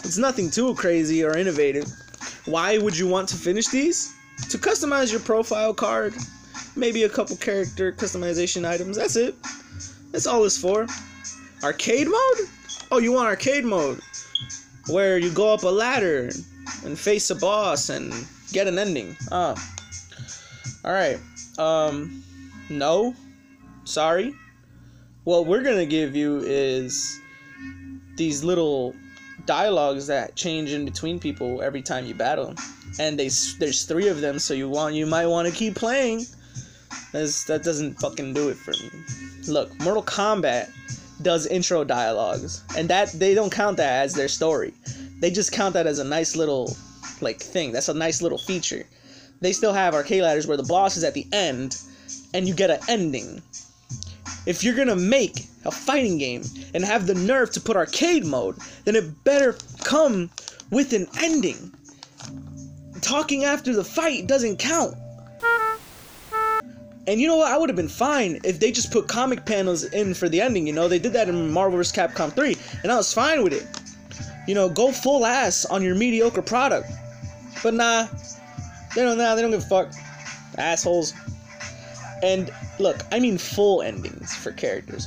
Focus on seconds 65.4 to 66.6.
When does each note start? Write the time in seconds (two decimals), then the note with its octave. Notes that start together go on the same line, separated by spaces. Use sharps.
65.43 A#4
65.58 A4
66.33 A4